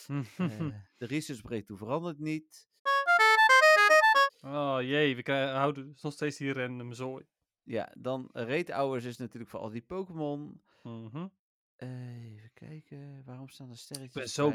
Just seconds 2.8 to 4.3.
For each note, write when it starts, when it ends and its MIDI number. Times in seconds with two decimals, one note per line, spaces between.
2.86 3.00 73
3.07 3.18 77
3.19 3.36 69
3.37 3.46 81
3.49 3.57 72
3.62 3.73 75
3.77 3.88 68
3.90 3.98 75
4.02 4.12 81
4.15 4.24 73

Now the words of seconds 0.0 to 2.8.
Eh, de research breakthrough verandert niet.